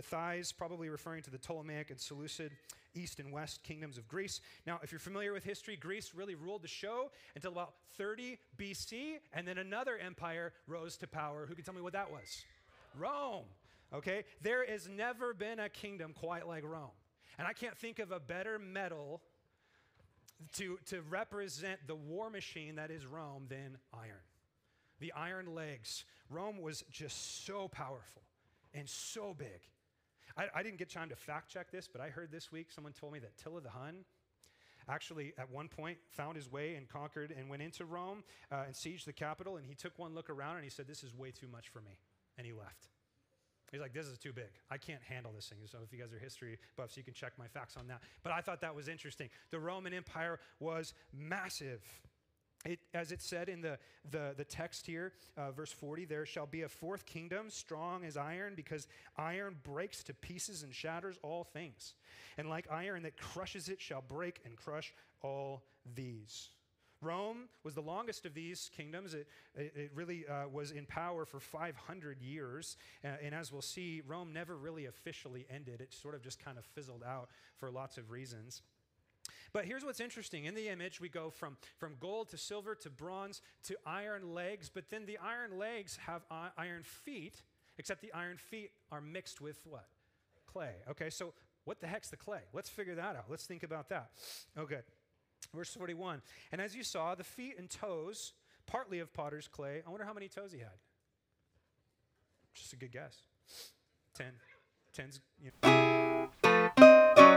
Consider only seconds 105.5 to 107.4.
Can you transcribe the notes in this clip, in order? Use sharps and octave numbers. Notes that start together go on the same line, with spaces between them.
C3 E4 F#4 G#4
F3 A3 A4 B4
C4 D#5
F#3 C#4 F#4 D5 D#5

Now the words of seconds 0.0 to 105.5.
thighs, probably referring to the Ptolemaic and Seleucid east and west kingdoms of Greece. Now, if you're familiar with history, Greece really ruled the show until about 30 BC, and then another empire rose to power. Who can tell me what that was? Rome. Okay? There has never been a kingdom quite like Rome. And I can't think of a better metal to, to represent the war machine that is Rome than iron. The iron legs. Rome was just so powerful and so big. I, I, didn't get time to fact check this, but I heard this week someone told me that Attila the Hun actually, at one point, found his way and conquered and went into Rome uh, and sieged the capital. And he took one look around and he said, This is way too much for me. And he left. He's like, this is too big. I can't handle this thing. So if you guys are history buffs, you can check my facts on that. But I thought that was interesting. The Roman Empire was massive. It, as it said in the, the, the text here, uh, verse 40, there shall be a fourth kingdom, strong as iron, because iron breaks to pieces and shatters all things. And like iron that crushes it shall break and crush all these. Rome was the longest of these kingdoms. It, it, really uh, was in power for 500 years. And as we'll see, Rome never really officially ended. It sort of just kind of fizzled out for lots of reasons. But here's what's interesting. In the image, we go from, from gold to silver to bronze to iron legs, but then the iron legs have iron feet, except the iron feet are mixed with what? Clay. Okay, so what the heck's the clay? Let's figure that out. Let's think about that. Okay. Verse 41. And as you saw, the feet and toes, partly of potter's clay. I wonder how many toes he had. Just a good guess. Ten. Ten's, you